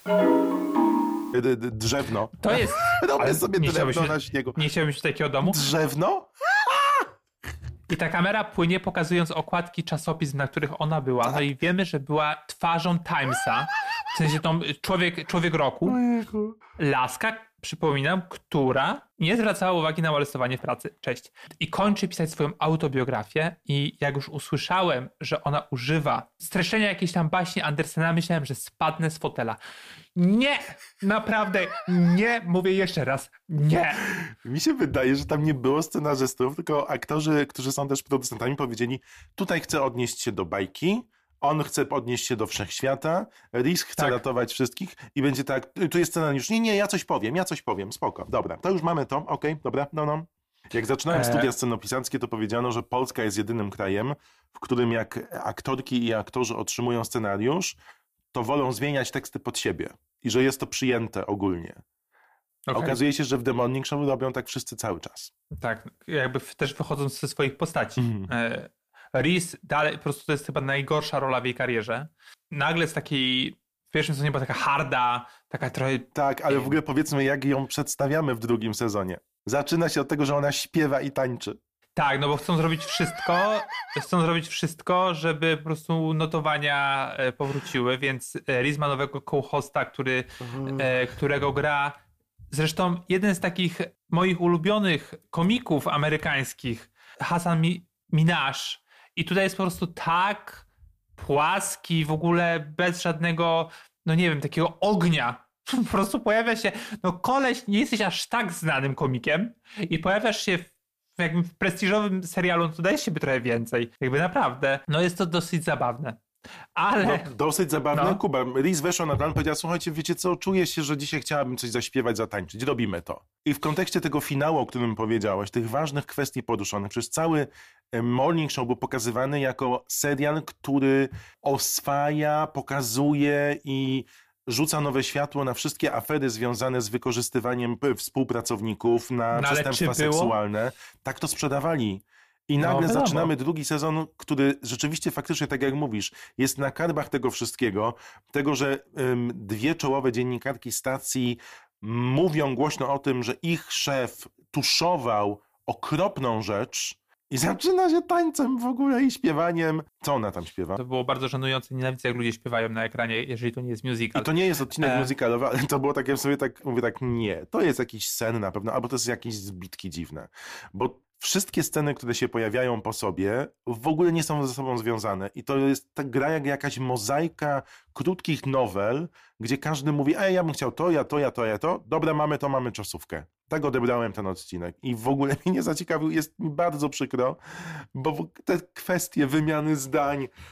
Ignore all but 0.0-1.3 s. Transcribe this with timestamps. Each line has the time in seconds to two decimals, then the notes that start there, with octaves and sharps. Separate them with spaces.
0.06 F#3 G#4 D#5 A5 B5
0.18 C4 C#4 E4 G4 B4
0.51 D4
0.75 A3 B3 D4 E4 A#5 B5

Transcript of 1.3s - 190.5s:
drzewno. to jest... Robię Ale sobie drewno mieć- na śniegu. Nie chciałbym mieć takiego domu. Drzewno? I ta kamera płynie pokazując okładki czasopism, na których ona była. No i wiemy, że była twarzą Timesa, w sensie tą człowiek, człowiek roku. Laska, przypominam, która nie zwracała uwagi na molestowanie w pracy. Cześć. I kończy pisać swoją autobiografię i jak już usłyszałem, że ona używa streszczenia jakiejś tam baśni Andersena, myślałem, że spadnę z fotela. Nie! Naprawdę nie! Mówię jeszcze raz. Nie! Mi się wydaje, że tam nie było scenarzystów, tylko aktorzy, którzy są też producentami, powiedzieli: tutaj chcę odnieść się do bajki. On chce odnieść się do wszechświata, Reese chce Tak. ratować wszystkich i będzie tak, tu jest scenariusz, nie, nie, ja coś powiem, ja coś powiem, spoko, dobra, to już mamy to, okej, dobra, no, no. Jak zaczynałem E. studia scenopisarskie, to powiedziano, że Polska jest jedynym krajem, w którym jak aktorki i aktorzy otrzymują scenariusz, to wolą zmieniać teksty pod siebie i że jest to przyjęte ogólnie. Okej. Okazuje się, że w The Morning Show robią tak wszyscy cały czas. Tak, jakby też wychodząc ze swoich postaci. Mhm. Reese dalej, po prostu to jest chyba najgorsza rola w jej karierze. Nagle z takiej, w pierwszym sezonie była taka harda, taka trochę, Tak, ale w ogóle powiedzmy, jak ją przedstawiamy w drugim sezonie. Zaczyna się od tego, że ona śpiewa i tańczy. tak, no bo chcą zrobić wszystko, chcą zrobić wszystko, żeby po prostu notowania e, powróciły, więc e, Reese ma nowego co-hosta, który, e, którego gra zresztą jeden z takich moich ulubionych komików amerykańskich, Hasan Mi- Minaj. I tutaj jest po prostu tak płaski, w ogóle bez żadnego, no nie wiem, takiego ognia. Po prostu pojawia się, no koleś, nie jesteś aż tak znanym komikiem i pojawiasz się w, w jakimś prestiżowym serialu, no to dajesz siebie trochę więcej. Jakby naprawdę, no jest to dosyć zabawne. Ale... No, dosyć zabawne. No. Kuba, Liz weszła na plan, powiedziała, słuchajcie, wiecie co, czuję się, że dzisiaj chciałabym coś zaśpiewać, zatańczyć. Robimy to. I w kontekście tego finału, o którym powiedziałeś, tych ważnych kwestii poruszonych, przecież cały e, Morning Show był pokazywany jako serial, który oswaja, pokazuje i rzuca nowe światło na wszystkie afery związane z wykorzystywaniem współpracowników na No przestępstwa seksualne. Tak to sprzedawali. I nagle wiadomo. zaczynamy drugi sezon, który rzeczywiście faktycznie, tak jak mówisz, jest na karbach tego wszystkiego, tego, że ym, dwie czołowe dziennikarki stacji mówią głośno o tym, że ich szef tuszował okropną rzecz i zaczyna się tańcem w ogóle i śpiewaniem. Co ona tam śpiewa? To było bardzo żenujące, nienawidzę jak ludzie śpiewają na ekranie, jeżeli to nie jest musical. I to nie jest odcinek E. musicalowy, ale to było takie w sobie tak, mówię tak, nie, to jest jakiś sen na pewno, albo to jest jakieś zbitki dziwne, bo wszystkie sceny, które się pojawiają po sobie, w ogóle nie są ze sobą związane. I to jest ta gra jak jakaś mozaika krótkich nowel, gdzie każdy mówi, ej, ja bym chciał to, ja to, ja to, ja to, dobra, mamy to, mamy czasówkę. Tak odebrałem ten odcinek. I w ogóle mnie nie zaciekawił, jest mi bardzo przykro, bo te kwestie wymiany zdań,